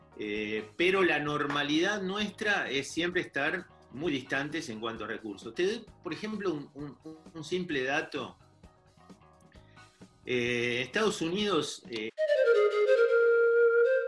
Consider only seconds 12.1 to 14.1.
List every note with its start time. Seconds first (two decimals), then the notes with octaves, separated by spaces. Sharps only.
12.18 D#5
12.27 D5
12.36 C5
12.45 A#4
12.54 G#4
12.71 G#4
12.87 C5
12.97 A#4
13.08 A#4
13.84 C5